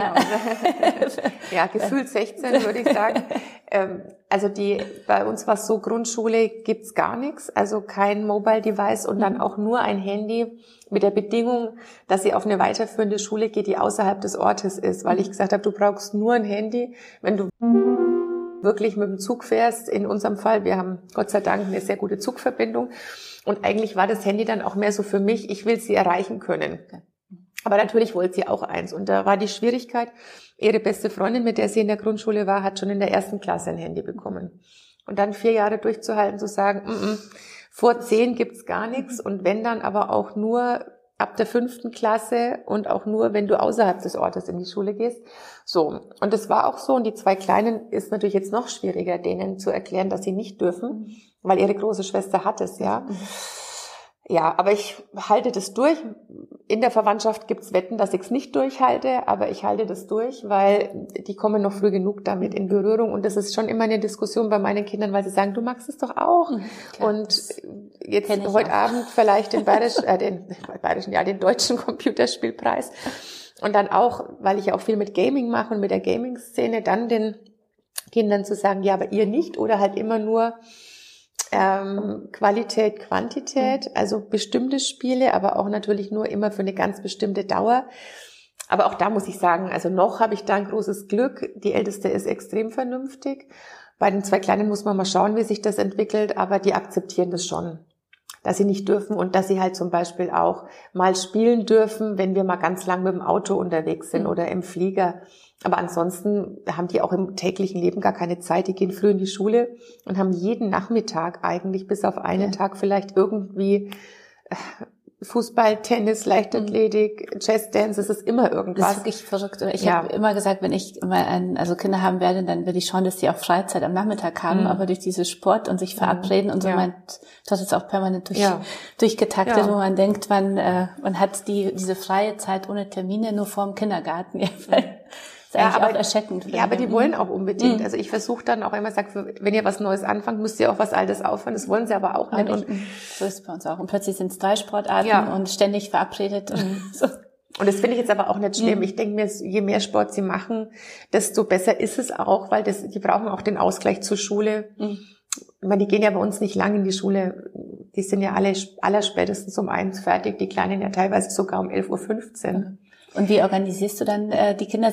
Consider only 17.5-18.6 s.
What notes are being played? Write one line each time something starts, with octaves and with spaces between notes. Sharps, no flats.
A#3
G4
B3
F4